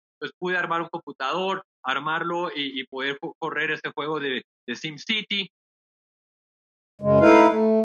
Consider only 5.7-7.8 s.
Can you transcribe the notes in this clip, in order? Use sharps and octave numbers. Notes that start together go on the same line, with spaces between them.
F#2 C#3 G#3
A3 D#4 E4 B4 F5
A3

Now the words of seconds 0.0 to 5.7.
Entonces pude armar un computador, armarlo y, poder correr este juego de, de SimCity